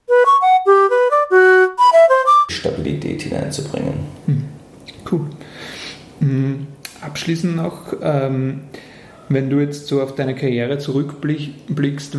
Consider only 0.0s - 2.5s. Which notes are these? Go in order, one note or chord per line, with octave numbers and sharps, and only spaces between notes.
B4
C#6
F#5
G4
B4
D5
F#4
B5
E5
C5
D6